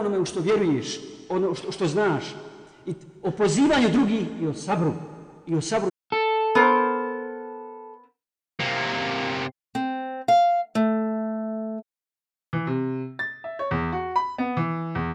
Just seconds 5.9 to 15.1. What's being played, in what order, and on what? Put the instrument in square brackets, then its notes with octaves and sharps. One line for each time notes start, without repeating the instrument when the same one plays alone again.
[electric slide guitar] A4
[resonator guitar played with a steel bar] B3 A#4 C5
[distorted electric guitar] C3 A#3
[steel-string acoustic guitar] C4
F5
A3
[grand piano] E3
C3
A6
E5
C#5
E2
F#4
B5
B3
E3
E2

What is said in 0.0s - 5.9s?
onome u što vjeruješ, ono što, što znaš. I o pozivanju drugih i o sabru. I o sabru